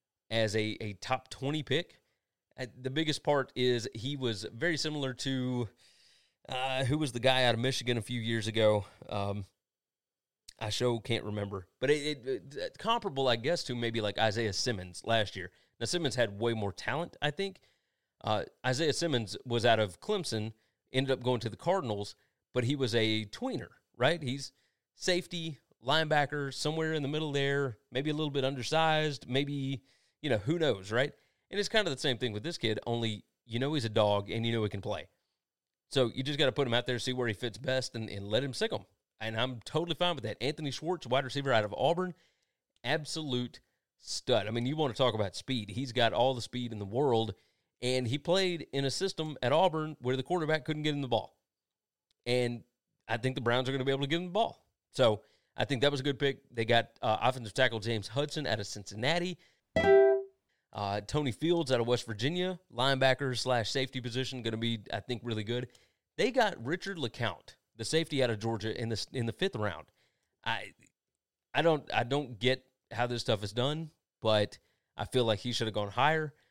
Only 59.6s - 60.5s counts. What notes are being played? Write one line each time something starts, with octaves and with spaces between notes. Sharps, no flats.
E4 G4 E5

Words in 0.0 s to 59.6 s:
as a, a top 20 pick. Uh, the biggest part is he was very similar to uh, who was the guy out of Michigan a few years ago. Um, I show can't remember, but it, it, it comparable, I guess, to maybe like Isaiah Simmons last year. Now Simmons had way more talent, I think. Uh, Isaiah Simmons was out of Clemson, ended up going to the Cardinals, but he was a tweener, right? He's safety, linebacker, somewhere in the middle there, maybe a little bit undersized, maybe you know who knows, right? And it's kind of the same thing with this kid, only you know he's a dog and you know he can play. So you just got to put him out there, see where he fits best, and, and let him sick him. And I'm totally fine with that. Anthony Schwartz, wide receiver out of Auburn, absolute stud. I mean, you want to talk about speed. He's got all the speed in the world, and he played in a system at Auburn where the quarterback couldn't get him the ball. And I think the Browns are going to be able to give him the ball. So I think that was a good pick. They got uh, offensive tackle James Hudson out of Cincinnati.